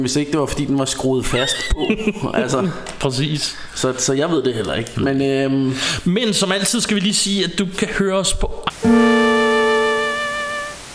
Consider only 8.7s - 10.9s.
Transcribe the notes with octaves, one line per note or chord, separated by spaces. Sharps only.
A#3 A4 D5